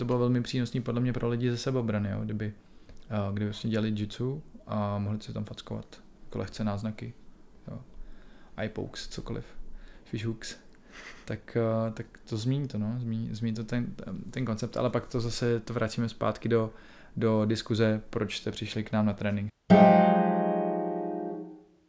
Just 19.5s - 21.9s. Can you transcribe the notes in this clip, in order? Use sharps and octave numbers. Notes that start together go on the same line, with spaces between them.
F3 F#3 G#3 D#4 G4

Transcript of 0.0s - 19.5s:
bylo velmi přínosné podle mě pro lidi ze sebeobrany, jo, kdyby, uh, kdyby vlastně dělali jitsu a mohli se tam fackovat jako lehce náznaky, jo. eye pokes, cokoliv, fish hooks, tak, uh, tak to zmíní to, no, zmíní, zmíní to ten, ten koncept, ale pak to zase to vracíme zpátky do, do diskuze, proč jste přišli k nám na trénink.